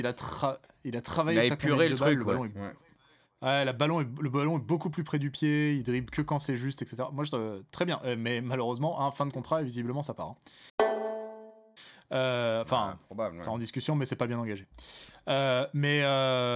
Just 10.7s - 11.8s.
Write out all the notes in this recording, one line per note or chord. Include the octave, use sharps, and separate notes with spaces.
A3